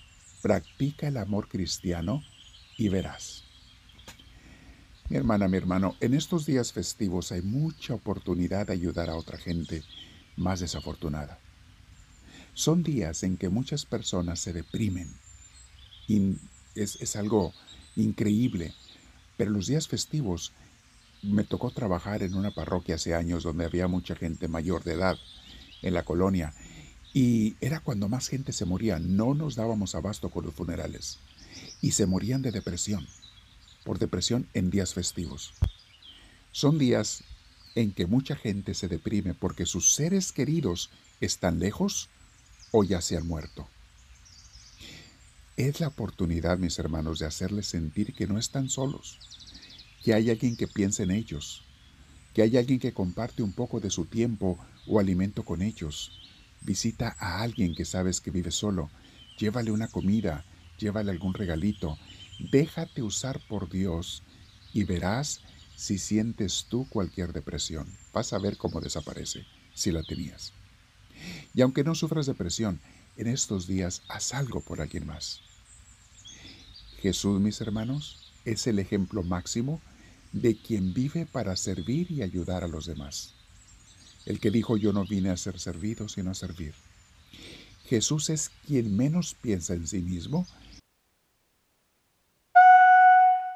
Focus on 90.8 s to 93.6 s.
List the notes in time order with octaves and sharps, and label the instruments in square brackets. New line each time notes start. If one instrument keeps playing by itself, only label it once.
[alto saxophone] F#5